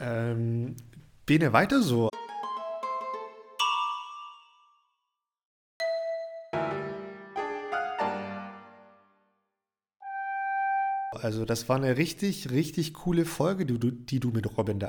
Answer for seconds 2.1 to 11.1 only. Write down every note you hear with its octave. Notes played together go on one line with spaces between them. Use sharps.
A#4
G#5
C6
E5
C5
C5
A4
A#5 B5 C#6 D6 E7 F#7
E5
D2 E3 A#4 E5 G#5
G3
D4 G#4 G5
F5 F#5 D#6 F6 F#6
G2 A#3 D5 A5 A#5
G5